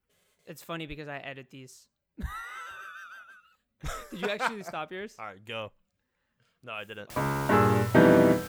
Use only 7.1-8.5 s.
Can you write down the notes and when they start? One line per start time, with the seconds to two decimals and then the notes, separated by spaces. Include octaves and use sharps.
7.16 C#2
7.49 G2 A#2 G#4 E6
7.94 F2 B2 E3 G3 D#4 G6